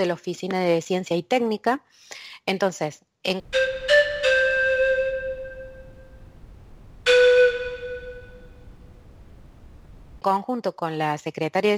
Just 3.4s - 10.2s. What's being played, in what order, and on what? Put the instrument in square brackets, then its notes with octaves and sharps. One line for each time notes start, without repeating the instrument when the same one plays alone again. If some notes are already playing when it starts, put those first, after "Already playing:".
[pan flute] C5
D5
C5
B4